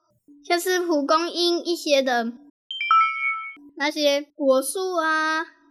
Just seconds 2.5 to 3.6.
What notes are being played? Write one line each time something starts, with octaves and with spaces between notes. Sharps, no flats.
G7
D7
E6
C#7